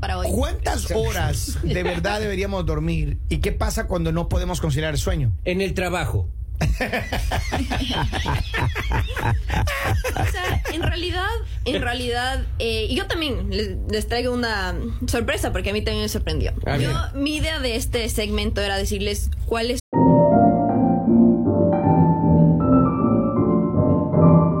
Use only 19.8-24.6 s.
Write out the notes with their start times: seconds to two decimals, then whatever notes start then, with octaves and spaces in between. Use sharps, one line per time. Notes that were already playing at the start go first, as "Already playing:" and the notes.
19.93 E1 D2 C3 F3 C4 A#5
20.06 D5
20.18 E5
20.31 A#1 A2 F3 A#3 D4 F5
20.69 A#1 A2 F3 C4 G5
21.07 A#1 A#2 F3 C4 E4
21.45 G2 F3 A3 E4
21.73 G5
21.83 G1 F2 E3 G3 A5
22.22 E1 E2 E3 A#3 D4
22.60 C2 C3 F3 C4 E6
22.72 E6
22.85 D6
22.97 A#1 A2 G3
23.36 D2 D3 F3 A3 C6
23.74 G1 F2 D3
24.13 G1 F2 C3 E3 G3 C6
24.22 D6
24.32 C6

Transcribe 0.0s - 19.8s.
para hoy. ¿Cuántas horas de verdad deberíamos dormir? ¿Y qué pasa cuando no podemos conciliar el sueño? En el trabajo. en realidad, eh, yo también les, les traigo una sorpresa porque a mí también me sorprendió. A Yo, mi idea de este segmento era decirles cuáles